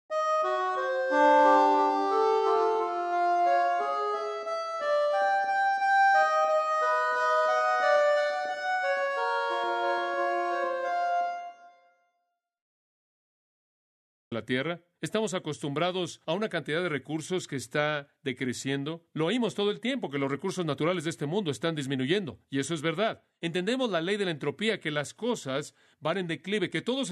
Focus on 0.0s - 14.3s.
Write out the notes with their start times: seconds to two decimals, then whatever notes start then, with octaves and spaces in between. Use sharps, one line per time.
0.11 D#5
0.44 F#4
0.77 C5
1.11 D4
1.45 G4
1.77 G4
2.11 A4
2.46 F4
2.78 F4
3.12 F5
3.46 C#5
3.79 G#4
4.13 E5
4.46 E5
4.80 D5
5.13 G5
5.48 G5
5.81 G5
6.14 D#5
6.48 D#5
6.82 B4
7.16 D#5
7.48 F#5
7.82 D5
8.16 F#5
8.49 F#5
8.83 C#5
9.17 A#4
9.50 F4
9.83 C#5
10.17 F4
10.51 C5
10.84 F5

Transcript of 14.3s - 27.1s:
la tierra. Estamos acostumbrados a una cantidad de recursos que está decreciendo. Lo oímos todo el tiempo que los recursos naturales de este mundo están disminuyendo, y eso es verdad. Entendemos la ley de la entropía, que las cosas van en declive, que todo se